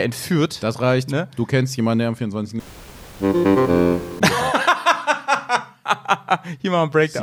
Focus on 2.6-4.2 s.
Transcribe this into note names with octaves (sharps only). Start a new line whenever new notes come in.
G2
F3
G2
C3
F2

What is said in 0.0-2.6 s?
entführt. Das reicht. Ne? Du kennst jemanden, der am 24.